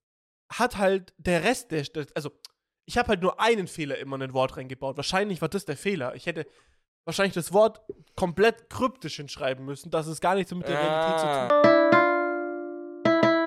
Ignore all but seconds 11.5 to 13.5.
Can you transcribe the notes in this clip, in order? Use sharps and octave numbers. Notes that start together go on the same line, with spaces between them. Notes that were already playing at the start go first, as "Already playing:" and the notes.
Already playing: D4
E4
F4
E4
E4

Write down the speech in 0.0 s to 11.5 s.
hat halt der Rest der, also ich habe halt nur einen Fehler immer in ein Wort reingebaut. Wahrscheinlich war das der Fehler. Ich hätte wahrscheinlich das Wort komplett kryptisch hinschreiben müssen, dass es gar nichts mit der Realität zu Ah.